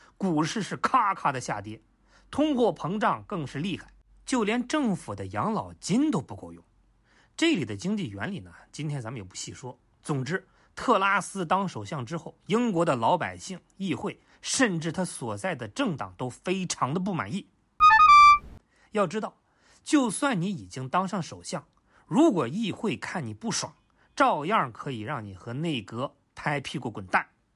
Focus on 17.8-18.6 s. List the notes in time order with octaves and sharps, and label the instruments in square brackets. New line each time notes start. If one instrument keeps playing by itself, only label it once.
[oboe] D#6
A5
D#6
D6